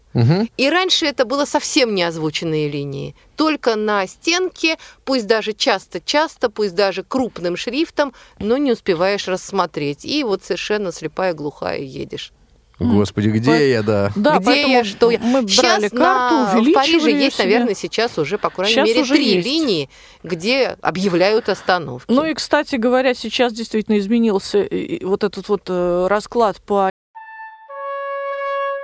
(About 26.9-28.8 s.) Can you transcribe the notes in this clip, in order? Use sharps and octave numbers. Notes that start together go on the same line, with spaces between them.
A5
C#5
C#5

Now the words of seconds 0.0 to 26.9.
Мгм. и раньше это было совсем не озвученные линии. Только на стенке, пусть даже часто-часто, пусть даже крупным шрифтом, но не успеваешь рассмотреть. И вот совершенно слепая, глухая едешь. Господи, где По- я, да? Да, Где я, что я? Мы брали Щас карту, на- в Париже есть, наверное, сейчас уже, по крайней Щас мере, три есть. линии, где объявляют остановки. Ну и, кстати говоря, сейчас действительно изменился и- и вот этот вот э, расклад по